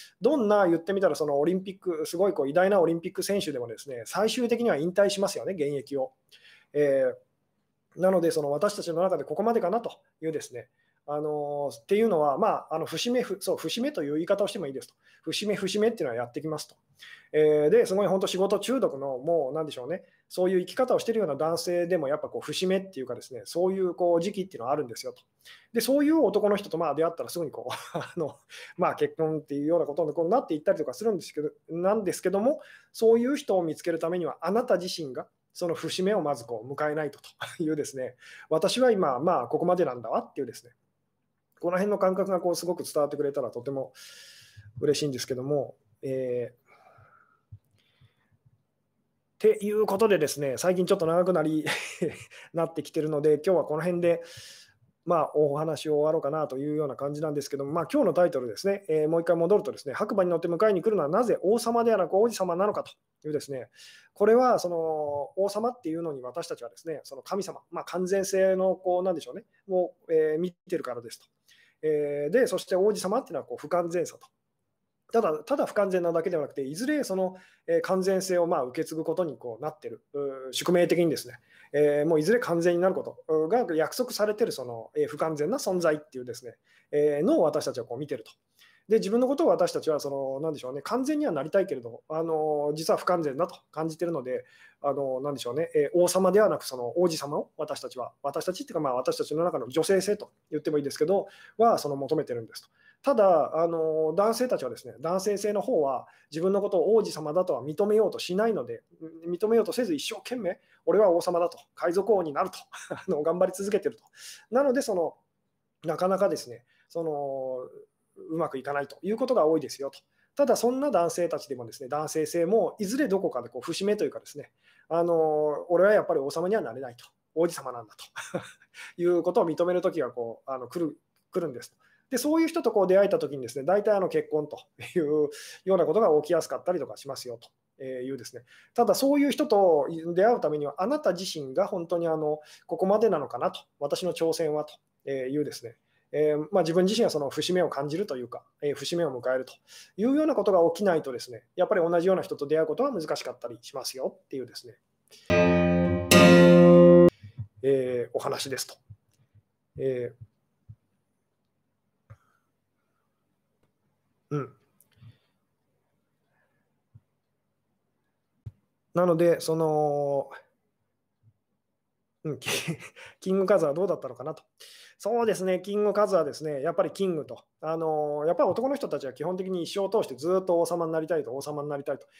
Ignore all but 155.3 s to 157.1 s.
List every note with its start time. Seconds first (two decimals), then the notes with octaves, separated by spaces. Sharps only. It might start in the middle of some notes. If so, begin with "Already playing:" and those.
Already playing: F2 F3
156.11 F2 F3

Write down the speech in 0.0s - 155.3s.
どんな言ってみたらそのオリンピック、すごいこう偉大なオリンピック選手でもですね、最終的には引退しますよね、現役を。えー、なので、その私たちの中でここまでかなというですね、あのっていうのは、まあ、あの節目そう、節目という言い方をしてもいいですと。節目、節目っていうのはやってきますと。えー、で、すごい本当仕事中毒の、もうなんでしょうね、そういう生き方をしているような男性でも、やっぱこう節目っていうかですね、そういうこう時期っていうのはあるんですよと。で、そういう男の人とまあ出会ったらすぐにこう あの、まあ、結婚っていうようなことにこうなっていったりとかするんですけど、なんですけども、そういう人を見つけるためには、あなた自身がその節目をまずこう迎えないとというですね、私は今、まあ、ここまでなんだわっていうですね、この辺の感覚がこうすごく伝わってくれたらとても嬉しいんですけども、えーっていうことでですね、最近ちょっと長くなりなってきてるので、今日はこの辺で、まあ、お話を終わろうかなというような感じなんですけども、まあ、今日のタイトルですね、えー、もう一回戻るとですね、白馬に乗って迎えに来るのはなぜ王様ではなく王子様なのかというですね、これはその王様っていうのに私たちはですね、その神様、まあ、完全性のこうなんでしょうね、を、えー、見てるからですと。えー、で、そして王子様っていうのはこう不完全さと。ただ、ただ不完全なだけではなくて、いずれその、え完全性をまあ受け継ぐことにこうなっている、宿命的にですね、えー、もういずれ完全になることが約束されているその、え不完全な存在っていうですね、えのを私たちはこう見てると。で、自分のことを私たちは、その、なんでしょうね、完全にはなりたいけれど、あの、実は不完全だと感じてるので、あの、なんでしょうね、え王様ではなく、その王子様を私たちは、私たちっていうか、まあ、私たちの中の女性性と言ってもいいですけど、は、その求めてるんですと。ただ、あの男性たちはですね、男性性の方は自分のことを王子様だとは認めようとしないので、認めようとせず一生懸命、俺は王様だと、海賊王になるとの頑張り続けてると。なので、その、なかなかですね、その、うまくいかないということが多いですよと。ただ、そんな男性たちでもですね、男性性もいずれどこかでこう節目というかですね、あの俺はやっぱり王様にはなれないと、王子様なんだと。いうことを認めるときがこうあの来る来るんですで、そういう人とこう出会えたときにですね、大体あの結婚というようなことが起きやすかったりとかしますよと。いうですね、ただそういう人と出会うためには、あなた自身が本当にあのここまでなのかなと、私の挑戦はと。いうですね、えー、まあ、自分自身はその節目を感じるというか、えー、節目を迎えるというようなことが起きないとですね、やっぱり同じような人と出会うことは難しかったりしますよっていうですね、